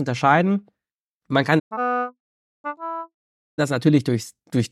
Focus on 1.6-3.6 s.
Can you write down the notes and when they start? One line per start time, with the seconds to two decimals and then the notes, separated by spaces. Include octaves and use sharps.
1.72 A3
1.77 B3
2.65 D4
2.80 E4